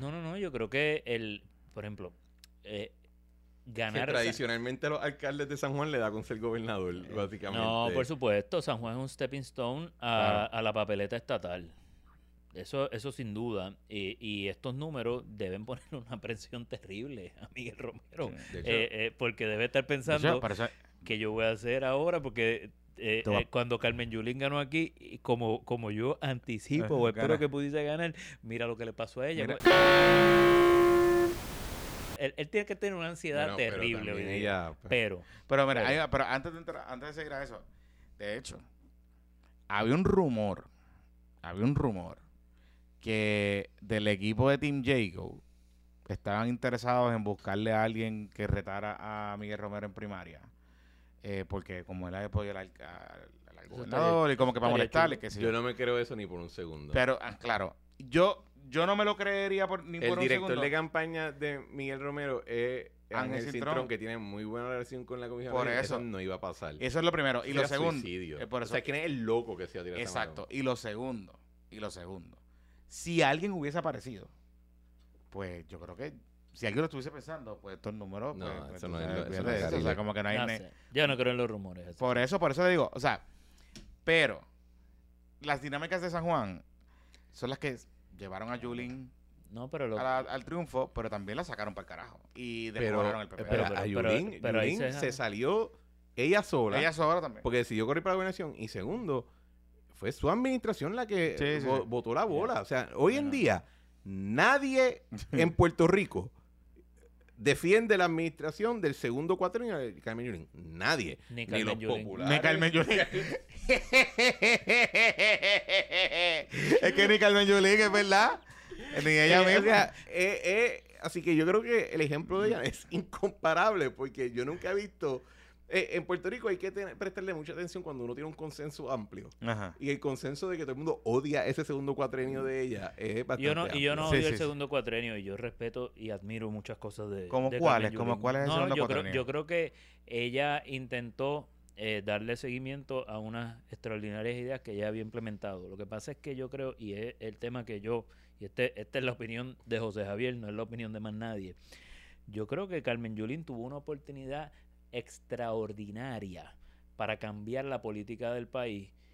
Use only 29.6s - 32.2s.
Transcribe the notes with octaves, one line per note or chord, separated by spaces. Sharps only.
F4 C#5